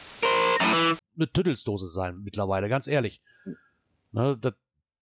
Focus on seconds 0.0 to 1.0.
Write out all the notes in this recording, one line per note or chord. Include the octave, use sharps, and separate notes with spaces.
A#4 C5
F#2 A2
E3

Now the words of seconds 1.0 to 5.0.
eine Tüttelsdose sein mittlerweile, ganz ehrlich. Ne, das,